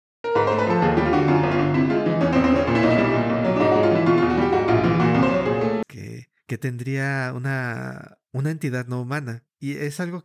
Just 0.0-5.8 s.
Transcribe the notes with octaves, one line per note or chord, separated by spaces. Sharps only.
A#4
G#2 B4
C5
A3
B4
F3 A4
D#2 G#4
G3 G4
F4
D3 F#4
F#2 F4
G1
F4
D3
C3 E4
G#3 F4
E3 D#4
E2 C#4
C4
E1
C4
C#3 C#4
A#2 F4
E4
B1 D#4
E4
G3
A#2
B1
F#3
D4
G#2 D#4
F#4
G#3
F4
E3 E4
B2 F4
F4
E2
F#4
G3 G4
G#2 F#4
A#1 F4
E3 F4
A#2 F#4
C2
C5
F#3 C#5
A#2 G#4
A3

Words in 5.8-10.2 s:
que, que tendría una, una entidad no humana. Y es algo